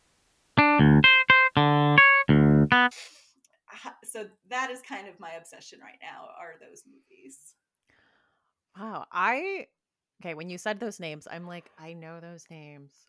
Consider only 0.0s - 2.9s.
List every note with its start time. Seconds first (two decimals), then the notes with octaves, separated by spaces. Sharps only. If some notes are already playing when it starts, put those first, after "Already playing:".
0.58 D4
0.79 D2
1.04 C5
1.30 C5
1.57 D3
1.98 C#5
2.29 D2
2.72 B3